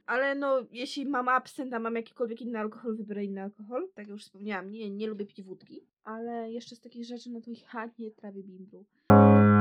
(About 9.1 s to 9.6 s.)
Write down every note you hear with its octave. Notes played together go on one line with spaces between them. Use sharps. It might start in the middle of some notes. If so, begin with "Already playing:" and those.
Already playing: G#2 C#4